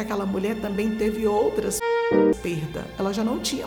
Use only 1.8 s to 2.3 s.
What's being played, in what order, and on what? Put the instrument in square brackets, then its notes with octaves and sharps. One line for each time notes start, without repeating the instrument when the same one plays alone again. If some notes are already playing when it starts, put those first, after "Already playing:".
Already playing: [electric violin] A#4
[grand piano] G3 A#3 D#4 G4 B4